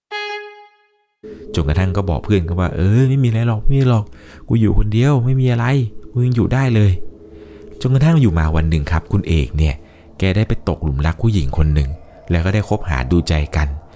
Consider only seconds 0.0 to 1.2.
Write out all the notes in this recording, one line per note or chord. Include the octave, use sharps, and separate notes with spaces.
G#4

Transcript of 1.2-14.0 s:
จนกระทั่งก็บอกเพื่อนก็ว่า เออไม่มีอะไรหรอกไม่มีหรอกกูอยู่คนเดียวไม่มีอะไรกูยังอยู่ได้เลยจนกระทั่งอยู่มาวันหนึ่งครับ คุณเอกเนี่ยแกได้ไปตกหลุมรักผู้หญิงคนหนึ่งแล้วก็ได้คบหาดูใจกัน